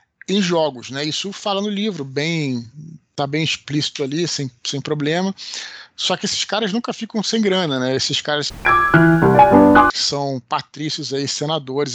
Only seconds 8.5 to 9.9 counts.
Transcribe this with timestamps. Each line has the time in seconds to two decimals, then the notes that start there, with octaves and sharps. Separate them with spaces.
8.65 D6 E6 G#6 D7
8.94 E3 F6 F#6
9.22 C2
9.34 D5 G#5
9.51 G2 B3 D4
9.75 G#5 C6 D6 D#6 F#6